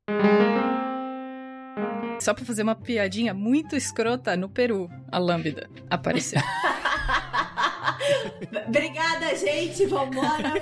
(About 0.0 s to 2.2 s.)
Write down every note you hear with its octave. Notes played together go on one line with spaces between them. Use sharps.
G#3
G3
G#3
A#3
C4
G#3
A#3
A#3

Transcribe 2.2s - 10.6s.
só pra fazer uma piadinha muito escrota, no Peru, a lâmbida apareceu. Obrigada, gente. Vambora.